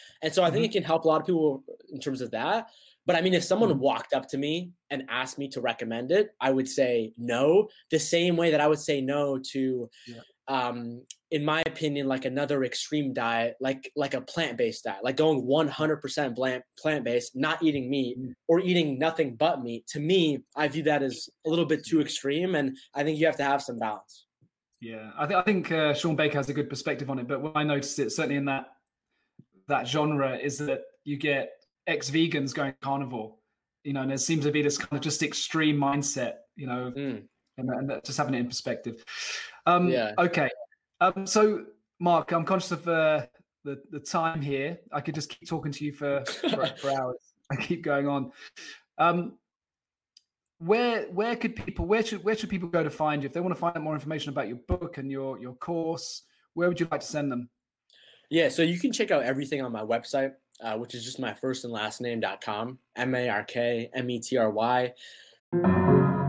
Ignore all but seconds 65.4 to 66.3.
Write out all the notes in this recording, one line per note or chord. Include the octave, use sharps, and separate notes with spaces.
F3
F#2
F#3
C#3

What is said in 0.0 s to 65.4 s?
And so I think it can help a lot of people in terms of that. But I mean, if someone Mhm. walked up to me and asked me to recommend it, I would say no. The same way that I would say no to, Yeah. Um, in my opinion, like another extreme diet, like like a plant based diet, like going one hundred percent plant plant based, not eating meat Mm. or eating nothing but meat. To me, I view that as a little bit too extreme, and I think you have to have some balance. Yeah, I, th- I think uh, Shawn Baker has a good perspective on it. But what I noticed it certainly in that that genre is that you get ex-vegans going carnivore. You know, and there seems to be this kind of just extreme mindset. You know, Mm. And, and that- just having it in perspective. Um, Yeah. Okay. Um, so, Mark, I'm conscious of uh, the the time here. I could just keep talking to you for for, for hours. I keep going on. Um, where where could people where should where should people go to find you if they want to find out more information about your book and your your course? Where would you like to send them? Yeah, so you can check out everything on my website, uh, which is just my first and last name.com, M A R K M E T R Y.